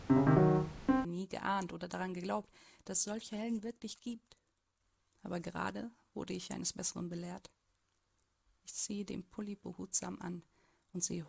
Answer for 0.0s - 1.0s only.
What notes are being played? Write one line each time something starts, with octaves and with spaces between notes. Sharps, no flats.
C3
C#3
C3 D#3
D#3 F#3
C4